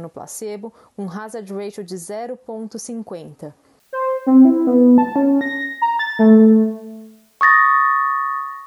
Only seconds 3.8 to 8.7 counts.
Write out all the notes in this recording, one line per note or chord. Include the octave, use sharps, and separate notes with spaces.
C5
C4
E4
B3
A5
C#4
A#6
A#5
A6
A3
A3
C#6 D#6 A6 A#6